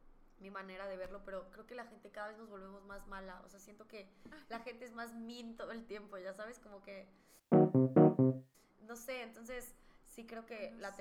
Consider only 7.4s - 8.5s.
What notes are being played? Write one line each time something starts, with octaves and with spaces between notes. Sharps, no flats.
D#3 F#3 A#3
C3
D#3 F#3 A#3
C3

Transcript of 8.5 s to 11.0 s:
no sé, entonces sí creo que No la sé.